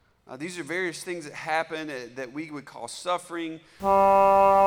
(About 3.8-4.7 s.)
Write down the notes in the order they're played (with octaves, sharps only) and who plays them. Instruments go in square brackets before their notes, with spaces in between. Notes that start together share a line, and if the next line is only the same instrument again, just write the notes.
[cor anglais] G3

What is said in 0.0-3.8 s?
uh, these are various things that happen uh, that we would call suffering.